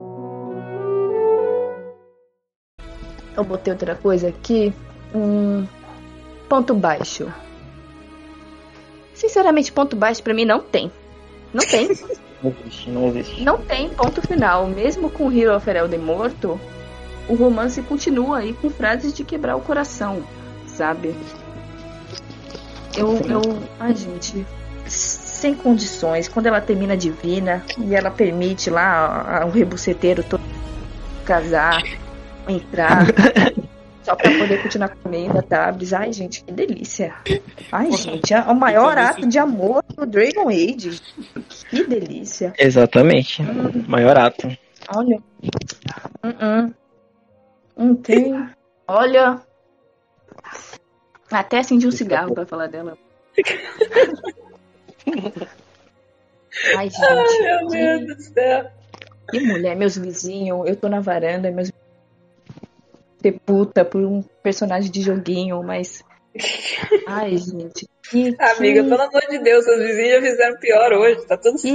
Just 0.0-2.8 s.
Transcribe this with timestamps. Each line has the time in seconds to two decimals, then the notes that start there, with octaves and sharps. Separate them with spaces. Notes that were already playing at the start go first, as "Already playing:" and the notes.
Already playing: B2 F#3
0.16 B3
0.46 B2 F#3 F#4
0.77 G4
1.07 G2 F#3 A4
1.38 B4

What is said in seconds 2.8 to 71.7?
eu botei outra coisa aqui. Um ponto baixo. Sinceramente, ponto baixo pra mim não tem. Não tem. Não existe, não existe. Não tem ponto final. Mesmo com Hero of Elden morto, o romance continua aí com frases de quebrar o coração, sabe? Eu, eu, ai gente, sem condições. Quando ela termina divina e ela permite lá o rebuceteiro todo casar, entrar, só pra poder continuar comendo a Tabris. Ai gente, que delícia. Ai gente, é o maior ato de amor do Dragon Age. Que delícia. Exatamente. Maior ato. Olha. Uh-uh. Não tem. Olha. Até acendi um cigarro pra falar dela. Ai, gente. Ai, meu que, Deus do céu. que mulher, meus vizinhos. Eu tô na varanda, meus ser puta por um personagem de joguinho, mas. Ai, gente. Que, que... Amiga, pelo amor de Deus, seus vizinhos já fizeram pior hoje, tá tudo certo.